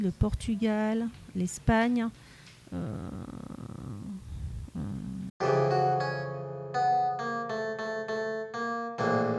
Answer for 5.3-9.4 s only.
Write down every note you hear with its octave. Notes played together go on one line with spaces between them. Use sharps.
F2 C#3 E3 G4
F#4
C#4
B3
A#3
A3
A3
A3
A#3
A#1 A2 E3 A#3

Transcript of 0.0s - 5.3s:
le Portugal, l'Espagne. Euh, euh,